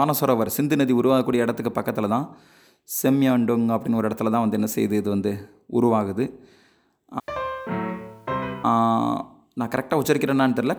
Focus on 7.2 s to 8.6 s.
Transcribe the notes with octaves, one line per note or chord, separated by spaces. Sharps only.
D5
C5
A2 F#3 A3
C3 G3 C5
B4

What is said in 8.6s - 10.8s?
நான் கரெக்டாக உச்சரிக்கிறேன்னான்னு தெரில